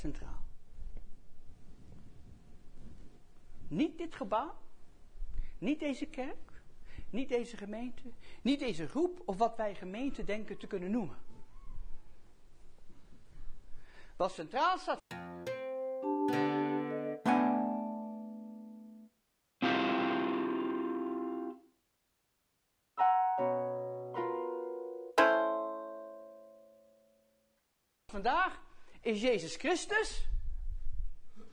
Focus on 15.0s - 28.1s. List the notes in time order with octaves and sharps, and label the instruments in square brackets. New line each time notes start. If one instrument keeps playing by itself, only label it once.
[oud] F2
C4
[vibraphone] D4 G4 A5
[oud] D3 B3
[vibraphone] A4 D#5
[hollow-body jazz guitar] A3 B3 D4 F#5 G#5
[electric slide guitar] C4 E4 F4 G4
[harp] F#5 G#5 A#5 C6 E6
B2 C#4 C#5
F4 A#4 B4 C6
[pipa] A3 C#4 E4 C5